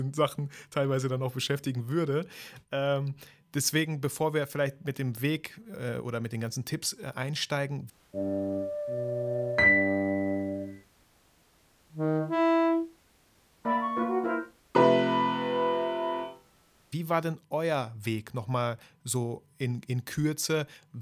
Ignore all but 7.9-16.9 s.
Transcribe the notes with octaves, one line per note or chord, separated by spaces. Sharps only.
G2 D5
B2
G2 B6
D#3
E4
A#3 D5 E5 B5
C#6
A#3 F4 B4
F#4
E4 F4 A#4 C5
C3 F3 A3 B4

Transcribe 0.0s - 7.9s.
den Sachen teilweise dann auch beschäftigen würde. Ähm, deswegen, bevor wir vielleicht mit dem Weg äh, oder mit den ganzen Tipps äh, einsteigen,